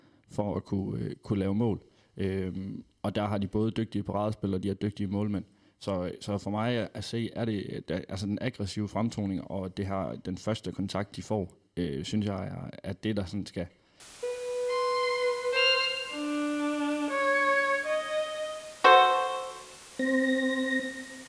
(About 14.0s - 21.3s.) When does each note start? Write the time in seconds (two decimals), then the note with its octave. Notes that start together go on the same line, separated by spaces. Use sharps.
14.23 B4
14.69 C6
15.53 C5 F6
16.13 D4
17.10 C#5
17.86 D#5
18.84 F#4 A4 C5
19.99 C4 A#6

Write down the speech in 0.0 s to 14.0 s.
for at kunne, øh, kunne lave mål. Øh, og der har de både dygtige paradespillere, og de har dygtige målmænd. Så, så for mig at se, er det der, altså den aggressive fremtoning, og det her, den første kontakt, de får, øh, synes jeg er, er det, der sådan skal,